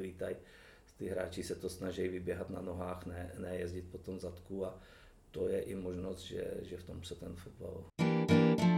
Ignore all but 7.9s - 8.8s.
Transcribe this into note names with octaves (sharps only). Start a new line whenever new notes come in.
E3 A#3 D4 G4
E3 A#3 D4 G4
F3 A3 D4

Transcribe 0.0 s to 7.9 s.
lítají ty hráči se to snaží vyběhat na nohách, ne, ne jezdit po tom zadku a to je i možnost, že, že v tom se ten fotbal